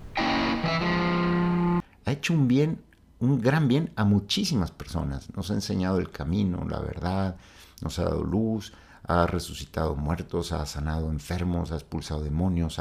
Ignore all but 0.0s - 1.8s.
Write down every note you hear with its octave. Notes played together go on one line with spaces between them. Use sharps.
A#3 C#4 D4 E4 D#5 G5
E3 D#5 E5
F3 G#3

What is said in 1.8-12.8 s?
ha hecho un bien, un gran bien a muchísimas personas. Nos ha enseñado el camino, la verdad, nos ha dado luz, ha resucitado muertos, ha sanado enfermos, ha expulsado demonios,